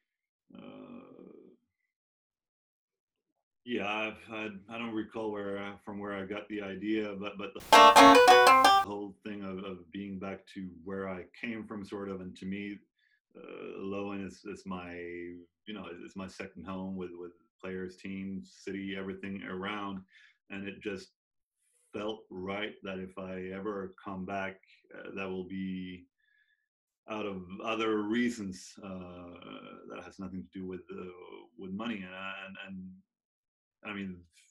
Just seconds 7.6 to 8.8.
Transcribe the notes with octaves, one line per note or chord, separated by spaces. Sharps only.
A3 A#3 D4
A3 A#3 C4 C#4
B4
F#4 B4
C4
G4